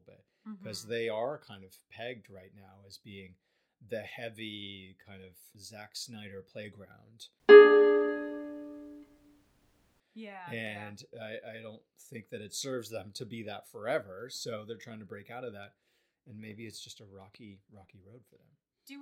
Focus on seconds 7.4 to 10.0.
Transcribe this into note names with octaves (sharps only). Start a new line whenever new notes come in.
D4 G#4